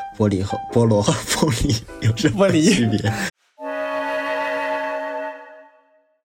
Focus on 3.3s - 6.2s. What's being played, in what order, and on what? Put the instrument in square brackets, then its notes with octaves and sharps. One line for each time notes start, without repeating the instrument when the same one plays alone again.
[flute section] C#4 B4 D#5 A5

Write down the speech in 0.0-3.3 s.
玻璃和菠萝和凤梨有什么区别。